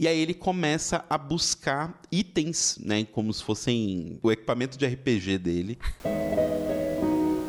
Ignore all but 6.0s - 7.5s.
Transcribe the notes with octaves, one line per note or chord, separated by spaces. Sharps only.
E2 D#3 G#3 C#5 E5
E5
B4 D#5
C#5 E5
E4
D#4 F#4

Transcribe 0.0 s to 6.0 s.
E aí ele começa a buscar itens, né? Como se fossem o equipamento de RPG dele.